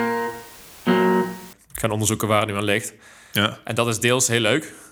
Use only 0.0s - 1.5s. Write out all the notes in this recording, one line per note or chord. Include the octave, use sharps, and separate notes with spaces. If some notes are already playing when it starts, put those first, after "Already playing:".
Already playing: A#2 A#3
A#2 F#3 A#3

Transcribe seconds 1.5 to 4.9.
gaan onderzoeken waar het nu aan ligt. Ja, En dat is deels heel leuk.